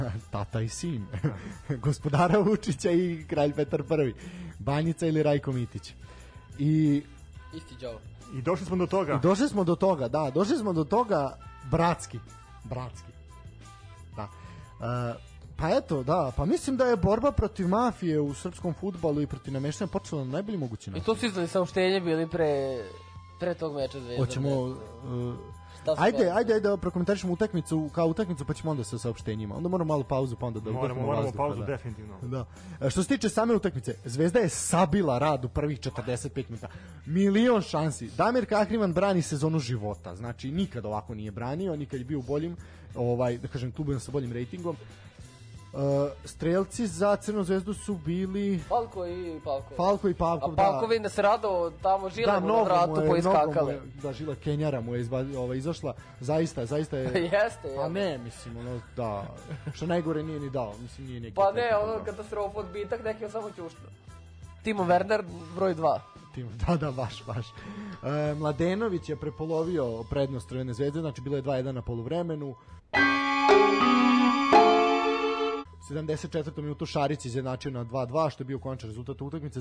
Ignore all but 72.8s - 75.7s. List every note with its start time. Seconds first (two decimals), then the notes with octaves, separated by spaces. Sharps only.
72.95 C#4 G#5 D6 G6 B6
73.49 G#3 G4
73.81 B3 D#6
74.53 A3 F4 A4 G#5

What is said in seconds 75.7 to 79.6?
74. minutu Šarić izjednačio na 2-2, što je bio konačan rezultat utakmice.